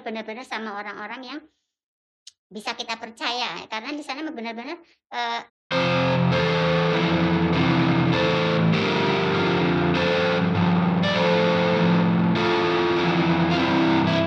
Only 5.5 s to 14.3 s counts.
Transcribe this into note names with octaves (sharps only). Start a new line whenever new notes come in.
F2 C3 F3 C5
E2 E3 A4 C5
F2 E3
F2 C3 E3
A2 E3 A4 C5
G2 D3 F3 G4 A#4
F2 D3 F3
G2 F3 A4 C5
G2 F3
D5
A2 F3 A4 C5
A2 F3
E2 E3 F4 A4
F2 E3
F4
G2 E3 C4 E4
E4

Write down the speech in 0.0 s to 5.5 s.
benar-benar sama orang-orang yang bisa kita percaya karena di sana benar-benar eh,